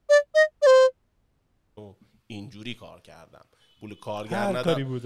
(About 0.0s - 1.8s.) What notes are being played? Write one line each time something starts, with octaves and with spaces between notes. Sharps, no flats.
D5
D#5
D5
C5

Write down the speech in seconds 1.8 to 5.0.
و اینجوری کار کردم. پول کارگر ندارم.